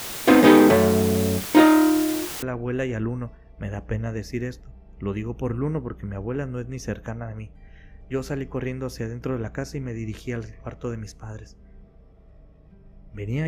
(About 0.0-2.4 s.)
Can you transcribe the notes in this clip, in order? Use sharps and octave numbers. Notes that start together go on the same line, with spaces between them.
B3 C4 D#4 F4
G#3 B3 D#4 G4 A4
F#2 A3
D#4 F4 D#5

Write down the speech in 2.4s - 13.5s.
la abuela y al uno. Me da pena decir esto. Lo digo por Luno porque mi abuela no es ni cercana a mí. Yo salí corriendo hacia adentro de la casa y me dirigí al cuarto de mis padres. Venía